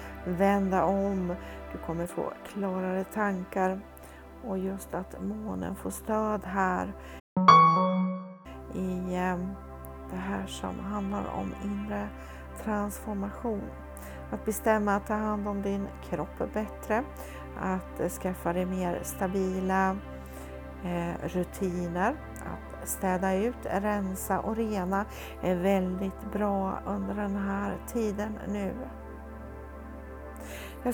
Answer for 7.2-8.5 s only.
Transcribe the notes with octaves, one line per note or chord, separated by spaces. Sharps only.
F#3
E3 C#6
F#3